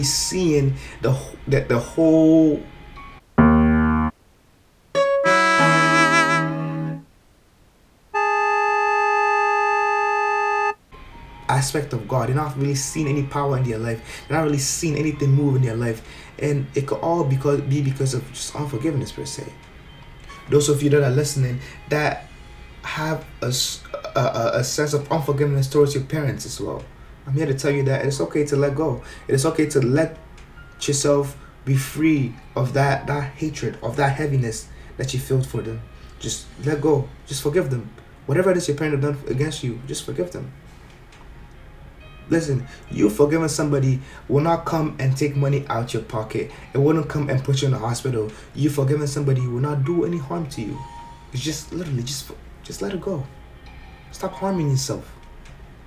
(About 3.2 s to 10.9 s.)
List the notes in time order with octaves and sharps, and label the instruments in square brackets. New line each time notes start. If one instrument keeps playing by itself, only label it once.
[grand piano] D#2
[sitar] C#5
[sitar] F#3 [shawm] E4
[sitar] D#2 C#4
[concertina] G#4 A5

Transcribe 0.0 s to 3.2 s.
seeing the that the whole